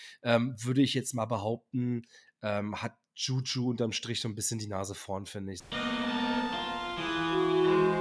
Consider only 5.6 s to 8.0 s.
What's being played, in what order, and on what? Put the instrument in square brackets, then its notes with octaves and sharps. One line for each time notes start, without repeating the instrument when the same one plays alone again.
[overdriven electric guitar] A#3 B3 [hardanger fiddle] D#5
[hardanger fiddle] A5 A#5
[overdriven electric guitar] F4
[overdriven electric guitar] E3 [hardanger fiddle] G#4 D#6
[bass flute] F#4
[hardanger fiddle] G#3 C5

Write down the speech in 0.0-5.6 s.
ähm, würde ich jetzt mal behaupten, ähm, hat Juju unterm Strich so ein bisschen die Nase vorn, finde ich.